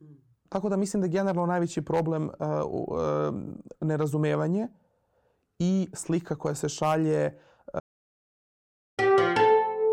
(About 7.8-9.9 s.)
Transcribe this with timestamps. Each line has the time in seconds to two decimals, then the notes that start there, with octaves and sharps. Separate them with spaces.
8.99 G4
9.18 F3
9.36 A4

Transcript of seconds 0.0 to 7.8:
Tako da mislim da je generalno najveći problem uh, uh, nerazumevanje i slika koja se šalje